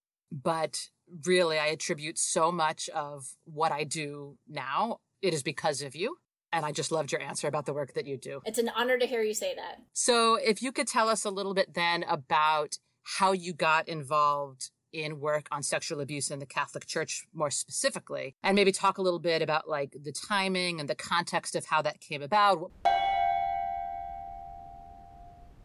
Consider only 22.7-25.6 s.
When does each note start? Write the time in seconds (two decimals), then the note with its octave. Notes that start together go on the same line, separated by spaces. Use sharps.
22.85 F5 G5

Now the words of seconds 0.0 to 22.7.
But really, I attribute so much of what I do now. It is because of you. And I just loved your answer about the work that you do. It's an honor to hear you say that. So if you could tell us a little bit then about how you got involved in work on sexual abuse in the Catholic Church more specifically, and maybe talk a little bit about like the timing and the context of how that came about, what